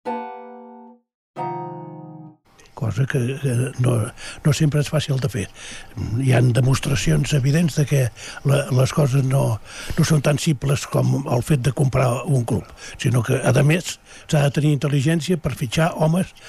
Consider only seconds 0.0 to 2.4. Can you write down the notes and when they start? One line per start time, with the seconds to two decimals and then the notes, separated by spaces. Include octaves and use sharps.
0.05 A#3 G4 B4 F#5 A5
1.36 C3 D#3 F3 G#3 F#5 A#5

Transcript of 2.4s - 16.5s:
cosa que, no, no sempre és fàcil de fer. Hi han demostracions evidents de que la, les coses no, no són tan simples com el fet de comprar un club, sinó que, a més, s'ha de tenir intel·ligència per fitxar homes,